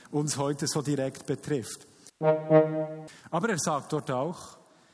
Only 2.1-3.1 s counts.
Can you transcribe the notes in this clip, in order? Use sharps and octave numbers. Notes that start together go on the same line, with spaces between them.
D#3
D#3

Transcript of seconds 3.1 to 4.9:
Aber er sagt dort auch,